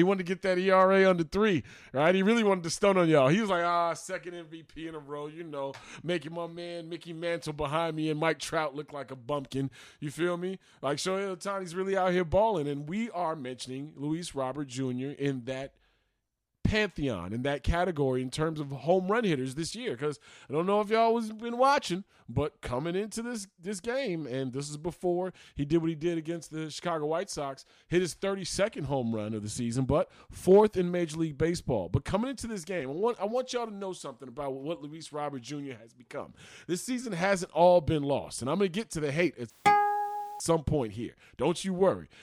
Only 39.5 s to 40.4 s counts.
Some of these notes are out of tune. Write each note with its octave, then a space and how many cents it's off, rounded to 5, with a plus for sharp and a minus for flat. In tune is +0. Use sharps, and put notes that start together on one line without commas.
G#4 -15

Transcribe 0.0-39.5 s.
He wanted to get that ERA under three, right? He really wanted to stun on y'all. He was like, ah, second MVP in a row, you know, making my man Mickey Mantle behind me and Mike Trout look like a bumpkin. You feel me? Like Shohei Ohtani's really out here balling, and we are mentioning Luis Robert Jr. in that pantheon in that category in terms of home run hitters this year. Because I don't know if y'all was been watching, but coming into this this game, and this is before he did what he did against the Chicago White Sox, hit his 32nd home run of the season, but fourth in Major League Baseball. But coming into this game, I want I want y'all to know something about what Luis Robert Jr. has become. This season hasn't all been lost, and I'm going to get to the hate at